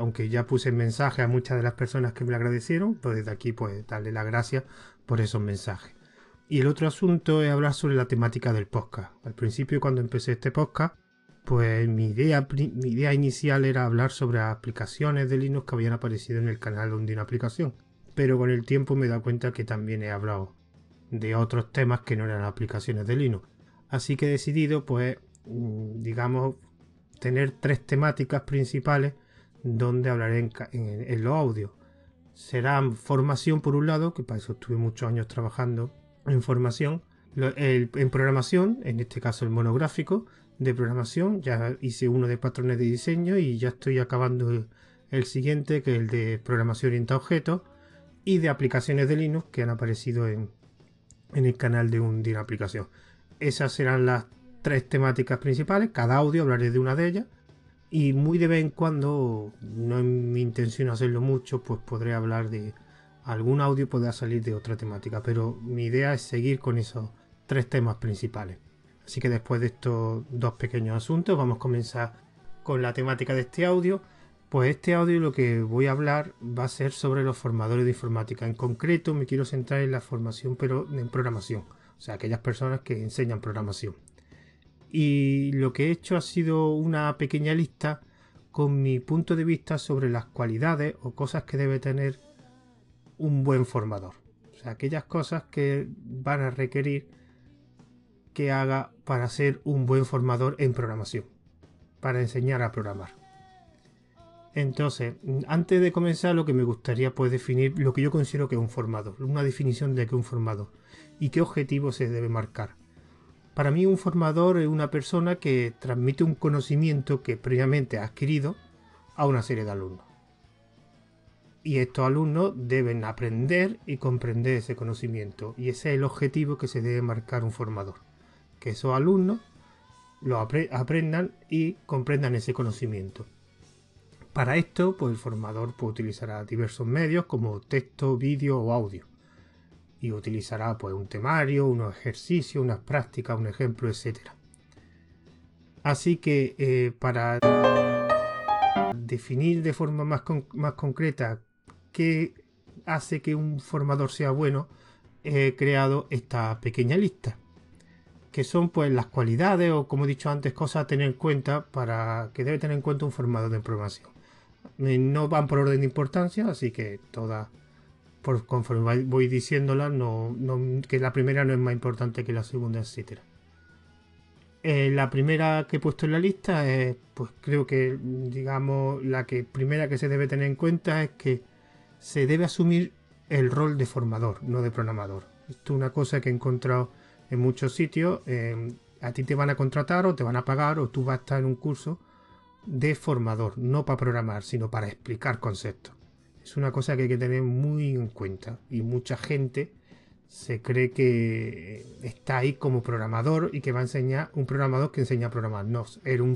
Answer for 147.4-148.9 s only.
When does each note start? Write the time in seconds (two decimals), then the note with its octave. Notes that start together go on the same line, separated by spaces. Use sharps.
147.42 B2 G#3 D5
147.64 C5
147.76 D5
148.10 D#5
148.48 G#5
148.62 G5
148.76 G3 F5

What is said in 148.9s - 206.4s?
definir de forma más, más concreta qué hace que un formador sea bueno, he creado esta pequeña lista que son pues las cualidades o como he dicho antes cosas a tener en cuenta para que debe tener en cuenta un formador de programación. Eh, no van por orden de importancia, así que todas por conforme voy diciéndola, que la primera no es más importante que la segunda, etc. Eh, la primera que he puesto en la lista es, pues creo que, digamos, la que primera que se debe tener en cuenta es que se debe asumir el rol de formador, no de programador. Esto es una cosa que he encontrado en muchos sitios. A ti te van a contratar o te van a pagar o tú vas a estar en un curso de formador, no para programar, sino para explicar conceptos es una cosa que hay que tener muy en cuenta y mucha gente se cree que está ahí como programador y que va a enseñar un programador que enseña a programar. No, era un